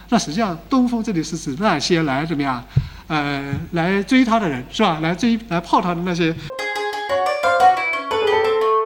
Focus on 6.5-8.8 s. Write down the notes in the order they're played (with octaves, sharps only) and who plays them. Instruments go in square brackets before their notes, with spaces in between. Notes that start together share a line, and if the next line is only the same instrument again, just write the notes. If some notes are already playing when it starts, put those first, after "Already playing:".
Already playing: [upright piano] C5
[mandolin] G#4
G#4
G#4
[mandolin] F#4 [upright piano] C#5
[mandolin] D5
[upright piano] C5 [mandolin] F5
[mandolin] F#4 [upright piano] B4
[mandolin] E4
C#4
[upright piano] A4 [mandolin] B4
[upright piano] G#4
[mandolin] G4
[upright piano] A4
[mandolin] C4 [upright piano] A4
[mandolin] A3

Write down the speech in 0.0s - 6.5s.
那实际上，东风这里是指那些来怎么样？呃，来追他的人是吧？来追来泡他的那些